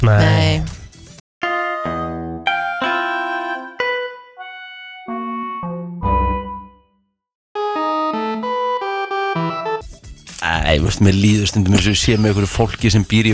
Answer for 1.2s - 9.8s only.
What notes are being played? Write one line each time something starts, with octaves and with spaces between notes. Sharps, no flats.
F4 D#5
E2
F5 G5
C4 E4 F4 G5
B4
F#5
A#3 F#4
F3
C2 F#2 G3 B4
G#4
D#4
A3
B4
G4
G4
E3
E5
A4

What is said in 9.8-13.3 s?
Æ, veist, mér líður stundum eins og ég sé með einhverju fólki sem býr í